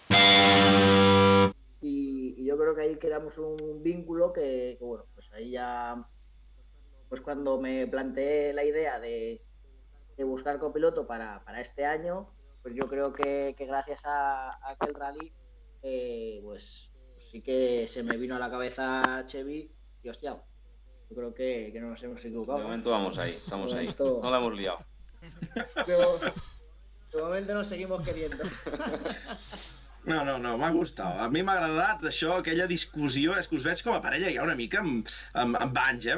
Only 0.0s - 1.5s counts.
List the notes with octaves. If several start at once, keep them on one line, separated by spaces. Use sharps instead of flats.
G2 F5